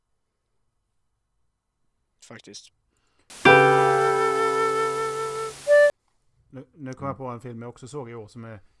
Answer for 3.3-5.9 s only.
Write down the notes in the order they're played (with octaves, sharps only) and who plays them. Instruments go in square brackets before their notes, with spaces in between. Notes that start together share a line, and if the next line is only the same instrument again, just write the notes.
[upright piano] C#3 B4 [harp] G4 [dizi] A4
[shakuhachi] D5